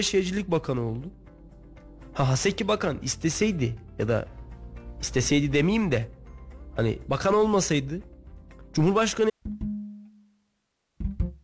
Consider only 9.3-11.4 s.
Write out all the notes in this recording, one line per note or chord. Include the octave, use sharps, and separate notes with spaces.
G#3
G#3
F#3
G3
F3